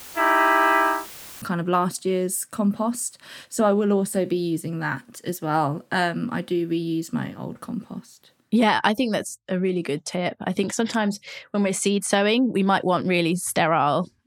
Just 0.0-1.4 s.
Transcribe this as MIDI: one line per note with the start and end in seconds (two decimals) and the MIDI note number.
0.17 1.00 63
0.17 1.00 64
0.17 1.00 67